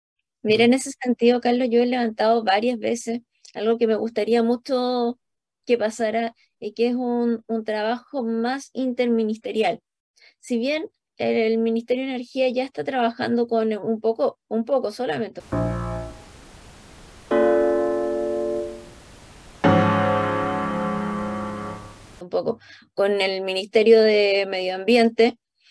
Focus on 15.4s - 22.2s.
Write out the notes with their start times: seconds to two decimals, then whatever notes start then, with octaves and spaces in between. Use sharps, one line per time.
15.52 A#1
17.31 A#3 C#4 F4 A4 D5
19.64 G#2 E3 F3 C#4 F#5